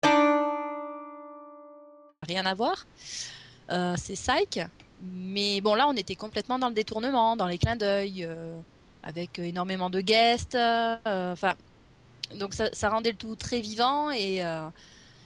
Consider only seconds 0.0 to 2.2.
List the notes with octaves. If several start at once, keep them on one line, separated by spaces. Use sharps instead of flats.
D4 D#4 D5